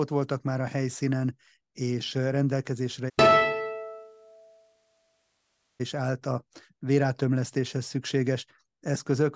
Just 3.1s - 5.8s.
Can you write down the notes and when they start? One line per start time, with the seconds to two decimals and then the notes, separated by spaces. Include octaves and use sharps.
3.19 A4 E5